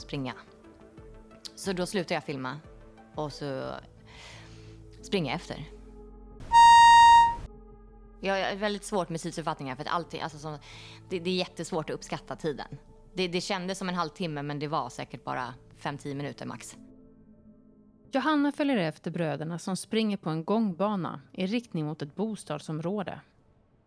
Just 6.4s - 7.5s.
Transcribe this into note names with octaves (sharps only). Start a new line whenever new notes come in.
A#5